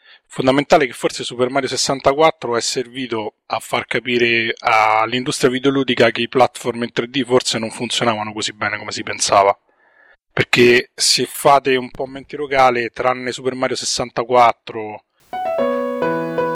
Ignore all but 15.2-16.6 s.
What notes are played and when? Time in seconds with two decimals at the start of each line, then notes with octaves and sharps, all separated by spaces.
15.33 F#5
15.45 E5
15.58 B3 C#5
16.02 E3 B4
16.38 B4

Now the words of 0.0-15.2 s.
fondamentale che forse Super Mario 64 è servito a far capire all'industria videoludica che i platform in 3D forse non funzionavano così bene come si pensava. Perché se fate un po' mente locale, tranne Super Mario 64